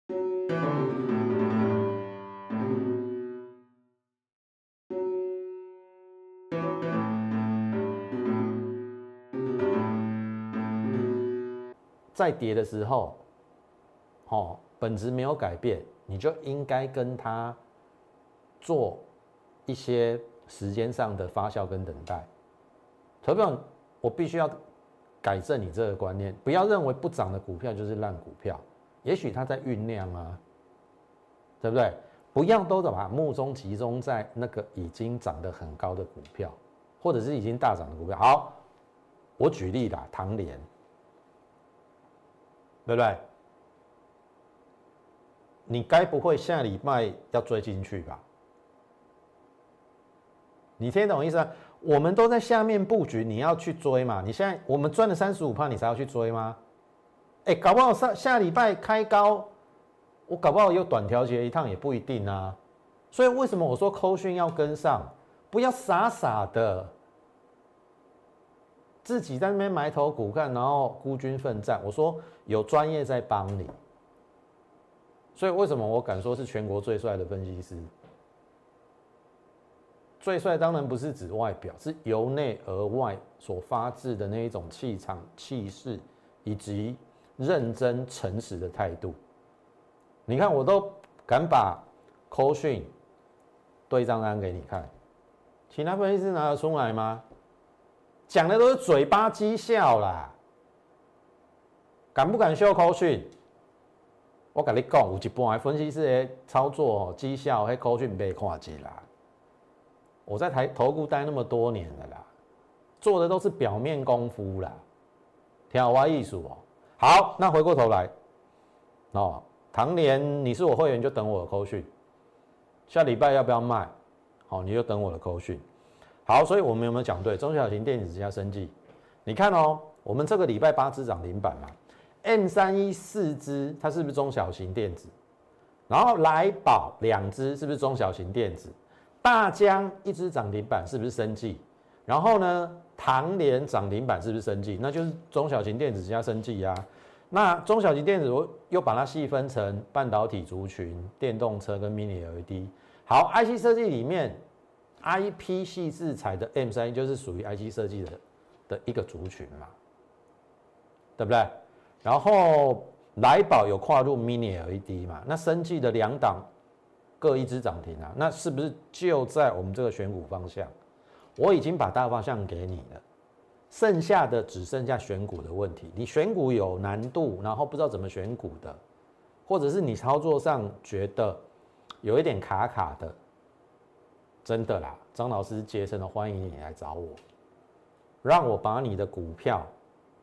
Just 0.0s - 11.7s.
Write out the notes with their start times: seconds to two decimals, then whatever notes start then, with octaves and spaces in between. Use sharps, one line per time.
0.09 F#3
0.49 E3
0.63 D3
0.75 C3
0.90 C3
1.00 B2
1.09 A2
1.20 B2
1.30 G2
1.39 A2
1.50 A2
1.59 G2
1.70 G2
2.50 A2
2.60 C3
2.70 B2
2.81 B2
4.90 F#3
6.52 E3
6.61 F#3
6.82 E3
6.92 A2
7.31 A2
7.72 G2
8.12 B2
8.25 A2
8.39 B2
9.33 C3
9.46 B2
9.59 G2
9.73 A2
10.53 A2
10.84 C3
10.93 B2